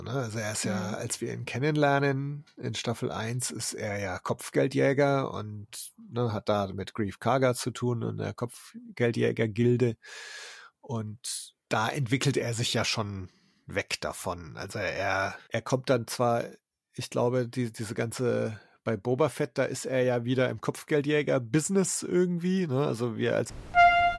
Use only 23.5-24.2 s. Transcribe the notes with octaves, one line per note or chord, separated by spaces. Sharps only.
F5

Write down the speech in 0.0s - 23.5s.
Ne? Also er ist ja, mhm. als wir ihn kennenlernen, in Staffel 1 ist er ja Kopfgeldjäger und ne, hat da mit Grief Karga zu tun und der Kopfgeldjäger-Gilde. Und da entwickelt er sich ja schon weg davon. Also er, er kommt dann zwar, ich glaube, die, diese ganze bei Boba Fett, da ist er ja wieder im Kopfgeldjäger-Business irgendwie, ne? Also wie als